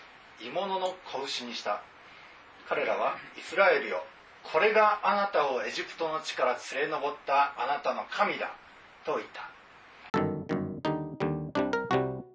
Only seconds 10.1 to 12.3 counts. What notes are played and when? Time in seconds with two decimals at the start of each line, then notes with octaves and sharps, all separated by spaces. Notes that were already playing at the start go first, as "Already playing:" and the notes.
10.14 G1 F#2 D#3 A4
10.49 G1 F#2 D#3
10.85 D#2 D3 G3 D#4
11.20 D#2 D3 G3
11.55 C2 C3 G3 D4
11.73 A#4
11.91 C2 C3 G3 F#4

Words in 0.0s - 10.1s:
鋳物の子牛にした。彼らはイスラエルよ。これがあなたをエジプトの地から連れ上ったあなたの神だと言った。